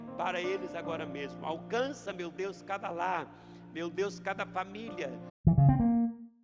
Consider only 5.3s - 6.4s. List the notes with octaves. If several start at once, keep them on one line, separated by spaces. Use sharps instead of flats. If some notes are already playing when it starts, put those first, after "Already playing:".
E3
C#3
C4
A#3